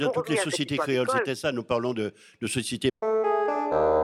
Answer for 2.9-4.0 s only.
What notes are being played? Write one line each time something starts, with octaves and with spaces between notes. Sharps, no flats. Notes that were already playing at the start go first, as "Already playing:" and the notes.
A3
G#4
D4
D#2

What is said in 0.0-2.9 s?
dans toutes les sociétés créoles, c'était ça. Nous parlons de, de sociétés